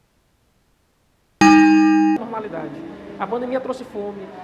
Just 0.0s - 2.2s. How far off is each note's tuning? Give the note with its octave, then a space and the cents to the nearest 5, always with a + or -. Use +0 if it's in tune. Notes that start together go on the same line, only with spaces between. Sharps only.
G3 +35 D#4 +15 G#5 -40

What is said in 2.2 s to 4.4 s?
normalidade. A pandemia trouxe fome,